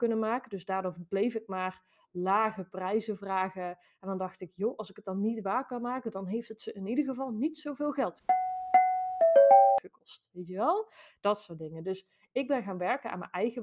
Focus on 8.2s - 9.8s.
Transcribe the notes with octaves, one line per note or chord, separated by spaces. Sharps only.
F#5
F#5
E5
C#5
G5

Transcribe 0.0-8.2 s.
kunnen maken. Dus daardoor bleef ik maar lage prijzen vragen. En dan dacht ik, joh, als ik het dan niet waar kan maken, dan heeft het ze in ieder geval niet zoveel geld